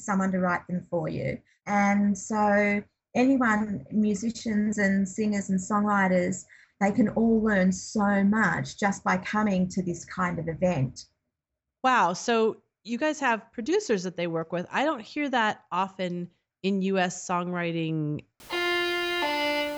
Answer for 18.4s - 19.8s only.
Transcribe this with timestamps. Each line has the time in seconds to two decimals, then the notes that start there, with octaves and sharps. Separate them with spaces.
18.50 F4
19.22 D4